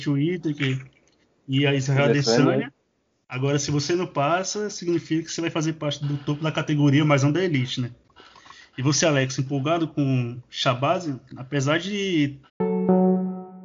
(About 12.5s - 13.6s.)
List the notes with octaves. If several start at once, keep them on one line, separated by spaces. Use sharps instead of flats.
F#3 A4
F#3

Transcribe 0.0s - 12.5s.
Whittaker e a Israel Adesanya. Agora, se você não passa, significa que você vai fazer parte do topo da categoria, mas não da elite, né? E você, Alex, empolgado com Shabazz, apesar de